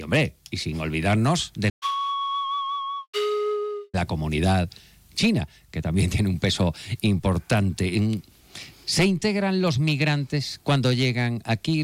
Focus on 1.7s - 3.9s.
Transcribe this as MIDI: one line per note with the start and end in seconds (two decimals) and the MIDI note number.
1.83 3.00 85
3.14 3.78 68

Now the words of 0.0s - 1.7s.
hombre, y sin olvidarnos de